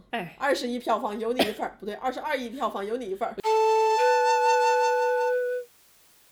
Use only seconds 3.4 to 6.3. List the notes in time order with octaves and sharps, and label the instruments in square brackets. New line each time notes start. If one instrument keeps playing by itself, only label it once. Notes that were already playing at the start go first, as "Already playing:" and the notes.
[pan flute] A4 [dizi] A5
[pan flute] B4